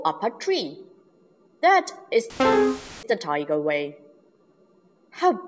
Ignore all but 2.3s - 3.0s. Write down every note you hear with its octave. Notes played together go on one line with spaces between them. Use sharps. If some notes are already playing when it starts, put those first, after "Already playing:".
C4 A4
G#4